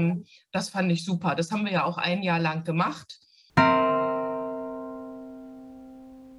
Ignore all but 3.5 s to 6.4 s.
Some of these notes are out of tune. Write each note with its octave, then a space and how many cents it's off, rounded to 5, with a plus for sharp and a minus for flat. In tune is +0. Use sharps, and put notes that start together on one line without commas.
C4 +0 A#4 -15 E5 -30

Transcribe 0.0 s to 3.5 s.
ähm, das fand ich super. Das haben wir ja auch ein Jahr lang gemacht.